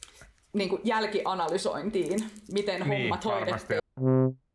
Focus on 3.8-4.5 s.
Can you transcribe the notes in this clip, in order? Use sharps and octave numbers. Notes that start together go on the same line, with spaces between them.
C3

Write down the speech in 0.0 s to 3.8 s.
niin kuin jälkianalysointiin, miten niin, hommat hoidettiin.